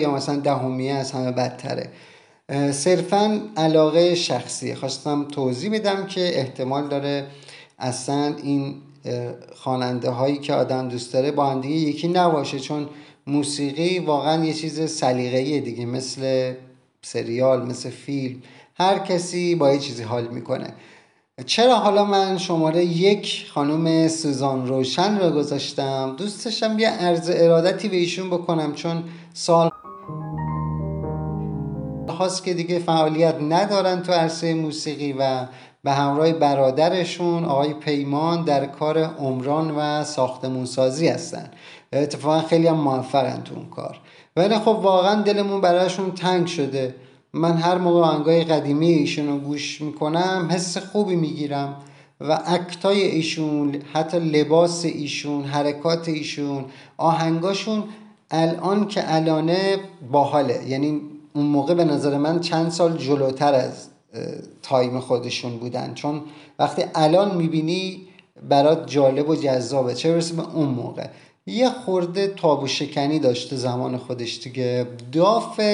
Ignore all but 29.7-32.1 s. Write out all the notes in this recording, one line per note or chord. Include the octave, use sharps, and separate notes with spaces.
D#6
G3 C#6
C6
D#3
G#5
D#2
A#5
C6
D#2 A#5
G3
D#3
G#3
C#3
C4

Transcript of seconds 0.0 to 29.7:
یا مثلا دهمیه از همه بدتره. صرفا علاقه شخصیه. خواستم توضیح بدم که احتمال داره اصلا این خواننده هایی که آدم دوست داره با هم دیگه یکی نباشه چون موسیقی واقعا یه چیز سلیقه‌ایه دیگه مثل سریال مثل فیلم. هر کسی با یه چیزی حال می‌کنه. چرا حالا من شماره یک خانم سوزان روشن را گذاشتم؟ دوست داشتم یه عرض ارادتی به ایشون بکنم چون سال